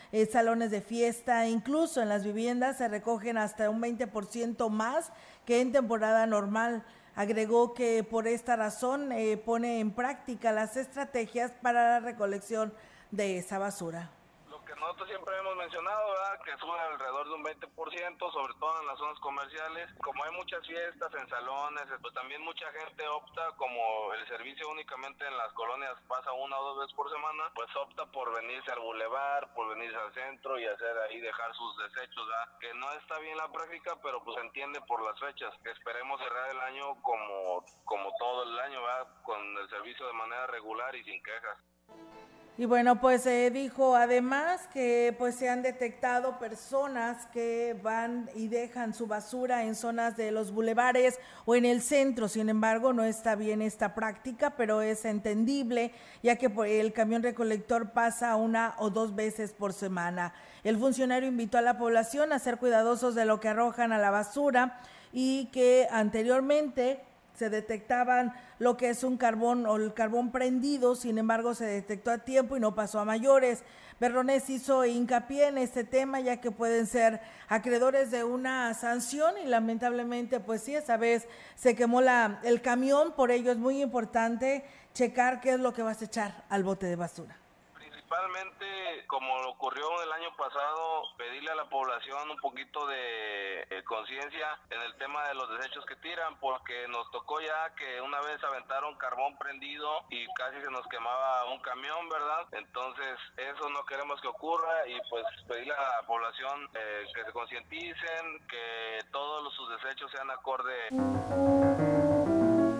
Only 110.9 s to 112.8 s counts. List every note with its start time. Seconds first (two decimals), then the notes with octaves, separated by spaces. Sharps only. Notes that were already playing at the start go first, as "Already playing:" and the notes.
Already playing: C4
110.98 G2
111.14 G#1
111.30 F#2 C#4
111.46 G#1
111.62 G#1
111.79 D#3 D4
111.94 F#2
112.11 G#1
112.26 G3 E4
112.41 A#2
112.58 C#4